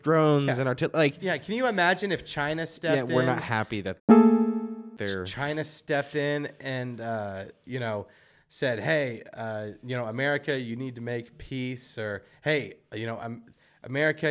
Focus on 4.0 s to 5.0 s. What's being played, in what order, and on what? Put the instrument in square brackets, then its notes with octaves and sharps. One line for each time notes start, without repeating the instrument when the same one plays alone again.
[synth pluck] A3 A#3 G#4 A4